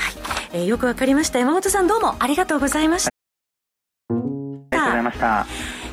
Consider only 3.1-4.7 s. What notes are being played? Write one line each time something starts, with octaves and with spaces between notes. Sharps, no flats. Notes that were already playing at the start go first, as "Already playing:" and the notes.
A#2
B3
C#3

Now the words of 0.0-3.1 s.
えー、よくわかりました。山本さんどうもありがとうございました。